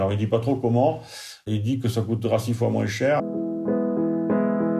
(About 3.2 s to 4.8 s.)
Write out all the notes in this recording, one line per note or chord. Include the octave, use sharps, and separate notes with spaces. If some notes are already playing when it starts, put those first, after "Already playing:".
Already playing: E3 G#3 B3 E4
E3
G#3 B3 E4
E3
G#3 B3 E4
E3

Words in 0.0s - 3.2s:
Alors il dit pas trop comment, il dit que ça coûtera six fois moins cher.